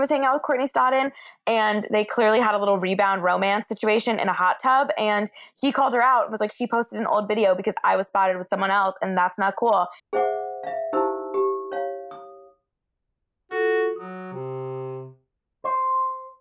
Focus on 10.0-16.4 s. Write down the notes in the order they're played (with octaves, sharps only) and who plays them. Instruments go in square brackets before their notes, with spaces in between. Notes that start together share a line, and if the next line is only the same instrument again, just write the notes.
[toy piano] G#4 C5 E5 F#5 D6
E5 F5
D#4 E4 G4 C5 A5 E6
G4
C#5 F5
D#6
[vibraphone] F4 A4 [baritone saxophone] F#4
[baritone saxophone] F#3 [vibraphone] D#6
[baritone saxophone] C3
[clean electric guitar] C5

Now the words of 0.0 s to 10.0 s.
was hanging out with Courtney Stodden, and they clearly had a little rebound romance situation in a hot tub. And he called her out and was like, she posted an old video because I was spotted with someone else, and that's not cool.